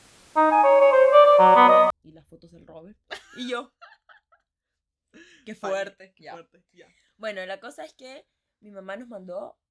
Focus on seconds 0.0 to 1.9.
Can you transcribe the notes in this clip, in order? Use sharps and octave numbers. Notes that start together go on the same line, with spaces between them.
D#4
G#5
C#5
C#5
C5
D5
D5
F#3
B3
D#5